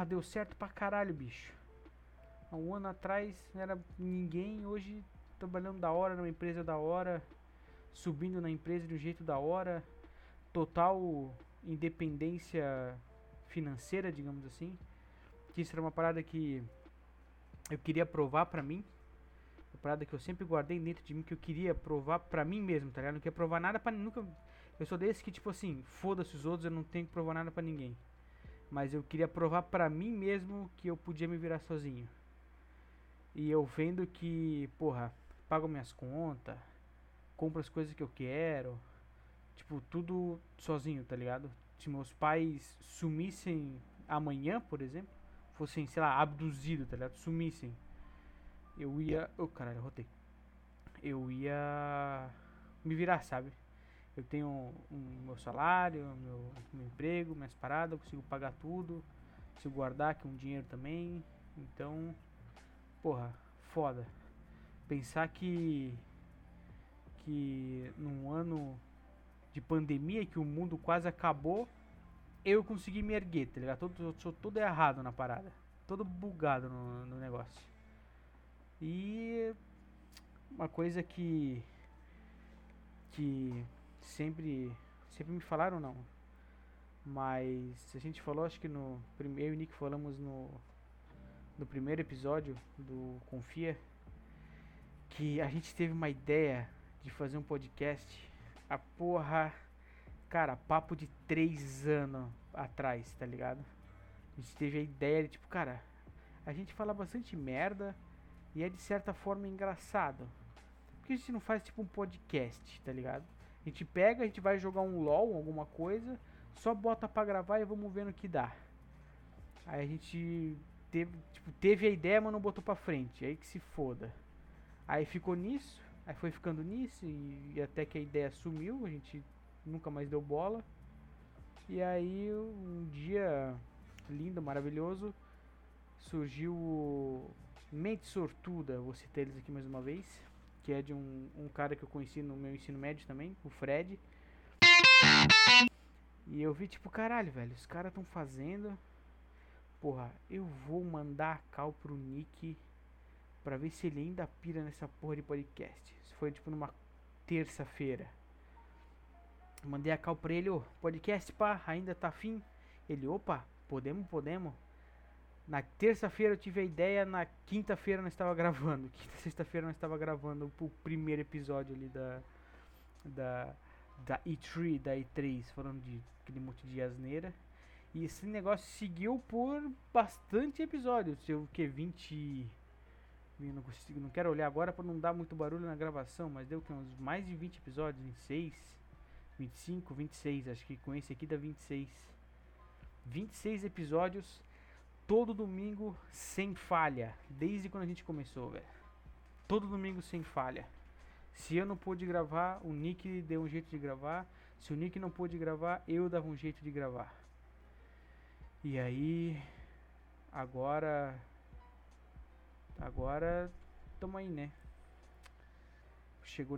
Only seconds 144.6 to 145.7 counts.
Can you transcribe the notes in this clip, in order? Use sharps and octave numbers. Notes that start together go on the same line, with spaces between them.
F4
C5
D2
A4
B3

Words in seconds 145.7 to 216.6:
E eu vi tipo, caralho, velho, os caras estão fazendo. Porra, eu vou mandar a cal pro Nick pra ver se ele ainda pira nessa porra de podcast. Isso foi tipo numa terça-feira. Mandei a cal pra ele, ô, podcast pá, ainda tá afim? Ele, opa, podemos, podemos. Na terça-feira eu tive a ideia, na quinta-feira nós estava gravando. Quinta, sexta-feira nós estava gravando o primeiro episódio ali da da da E3, da E3, falando de aquele monte de asneira. E esse negócio seguiu por bastante episódios, eu que 20 não consigo, não quero olhar agora para não dar muito barulho na gravação, mas deu que uns mais de 20 episódios, 26, 25, 26, acho que com esse aqui dá 26. 26 episódios todo domingo sem falha, desde quando a gente começou, velho. Todo domingo sem falha. Se eu não pude gravar, o Nick deu um jeito de gravar. Se o Nick não pôde gravar, eu dava um jeito de gravar. E aí, agora, agora, tamo aí, né? Chegou